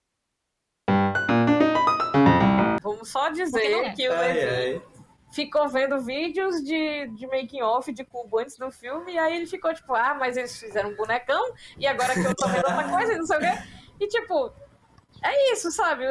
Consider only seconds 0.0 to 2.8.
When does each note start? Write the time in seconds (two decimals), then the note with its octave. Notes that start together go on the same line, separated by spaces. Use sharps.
0.88 G2
1.15 F#6
1.29 A#2
1.47 D4
1.60 D#4
1.75 B5
1.87 D#6
2.00 E6
2.14 C#3
2.26 F2
2.40 C2
2.58 A1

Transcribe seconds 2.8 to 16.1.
Vamos só não dizer é. que o Ai, Levi ai. Ficou vendo vídeos de, de making off de cubo antes do filme, e aí ele ficou tipo, ah, mas eles fizeram um bonecão, e agora que eu tô vendo outra coisa, e não sei o quê. E tipo, é isso, sabe?